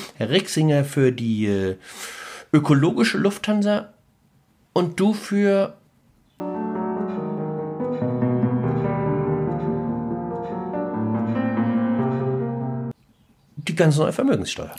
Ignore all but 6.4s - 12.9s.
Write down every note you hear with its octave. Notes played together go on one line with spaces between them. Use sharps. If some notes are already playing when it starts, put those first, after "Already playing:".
Already playing: F#3 D4
A3
F#3
G#3
D#3
D#3
D#3
B3
B2
B2
B2
D#2
G3
D3
D#2
F3
A#2
A#2
F3
A#3
F#3
D4
A2
A#2
C4
A#2
C4
C3
C3
A#3
C3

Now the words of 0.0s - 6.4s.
Herr Rixinger für die äh, ökologische Lufthansa und du für